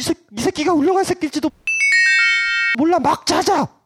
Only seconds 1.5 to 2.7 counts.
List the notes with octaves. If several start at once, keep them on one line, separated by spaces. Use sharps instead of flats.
E7
C#7
A#6
G6
F6